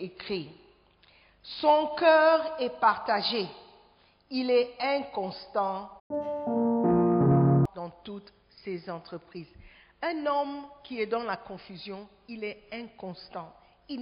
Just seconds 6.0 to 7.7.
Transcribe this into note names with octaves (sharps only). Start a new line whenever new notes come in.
D4
A#3
F3
C#3